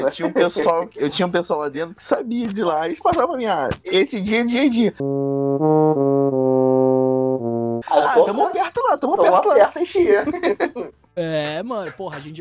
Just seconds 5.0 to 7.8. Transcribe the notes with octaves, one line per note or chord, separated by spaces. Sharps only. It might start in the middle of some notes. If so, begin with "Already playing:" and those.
Already playing: C#3
D#3
C#3
C3
A#2